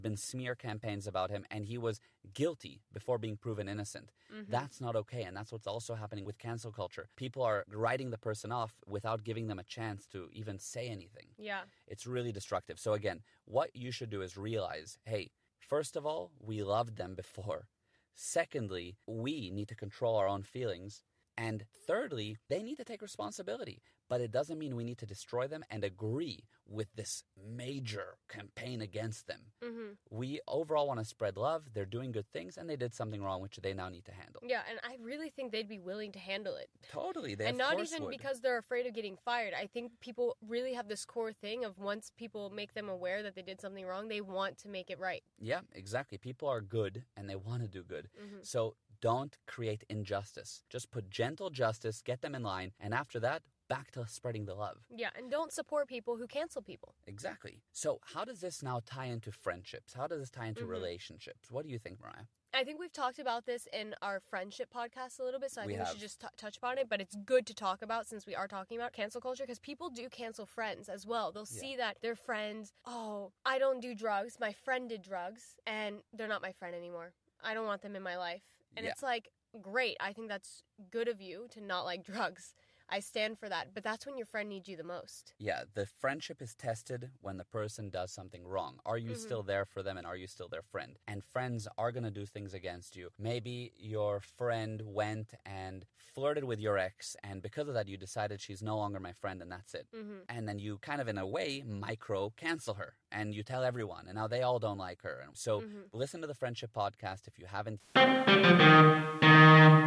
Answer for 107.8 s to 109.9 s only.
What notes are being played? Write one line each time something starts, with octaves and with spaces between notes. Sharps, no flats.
C4
G3
F3
D#3
D#3